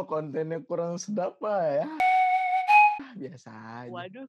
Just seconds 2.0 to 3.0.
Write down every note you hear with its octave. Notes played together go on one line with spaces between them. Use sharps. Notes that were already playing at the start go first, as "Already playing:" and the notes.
Already playing: F#5
G#5